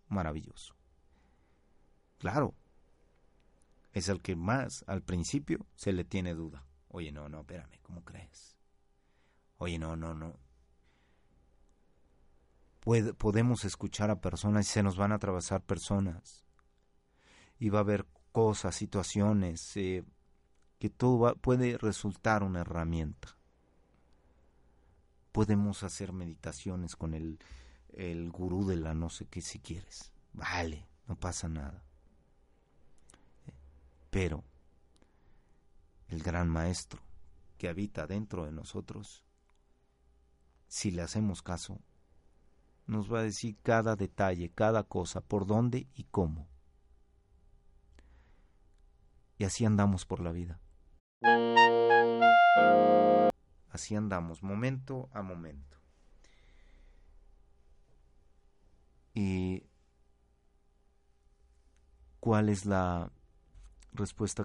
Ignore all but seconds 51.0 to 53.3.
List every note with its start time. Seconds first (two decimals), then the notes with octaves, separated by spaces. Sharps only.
51.23 A#2 A#3 G#5
51.56 A#5
51.89 G#5
52.22 F5
52.56 G#2 F3 A#3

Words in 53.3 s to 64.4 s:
Así andamos, momento a momento. ¿Y cuál es la respuesta